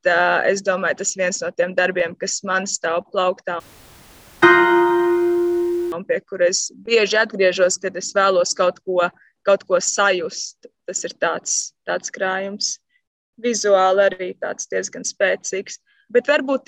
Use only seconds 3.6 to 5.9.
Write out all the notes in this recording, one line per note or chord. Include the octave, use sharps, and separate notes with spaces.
F4 A#5 D#6 F#6 G6 A#6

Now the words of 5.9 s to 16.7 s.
un pie kuras es bieži atgriežos, kad es vēlos kaut ko, kaut ko sajust. Tas ir tāds, tāds krājums vizuāli arī tāds diezgan spēcīgs. Bet varbūt